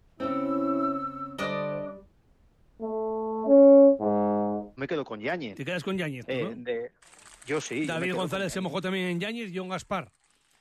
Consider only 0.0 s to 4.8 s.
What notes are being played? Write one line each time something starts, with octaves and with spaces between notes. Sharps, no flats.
C#3 C4 C#4 E4 E6
D3 G3 D4 C5 D5 D#5
A3
C#4
G#2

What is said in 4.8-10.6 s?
me quedo con Yáñez. Te quedas con Yáñez, ¿no? Eh, de- Yo sí. David González se mojó también en Yáñez y John Gaspar.